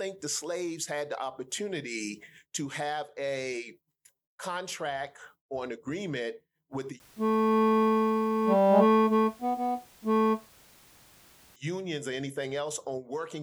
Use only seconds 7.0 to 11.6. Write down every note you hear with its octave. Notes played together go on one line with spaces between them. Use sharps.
A3
G3
G#3
A3
A3
B3
B3
A3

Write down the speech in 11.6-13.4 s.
unions or anything else on working